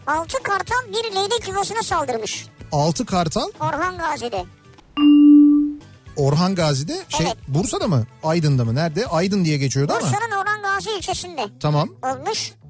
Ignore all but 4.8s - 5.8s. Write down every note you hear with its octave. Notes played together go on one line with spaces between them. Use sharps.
D4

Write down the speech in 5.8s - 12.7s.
Orhan Gazi'de şey Evet. Bursa'da mı? Aydın'da mı? Nerede? Aydın diye geçiyordu ama. Bursa'nın Orhan Gazi ilçesinde Tamam. olmuş.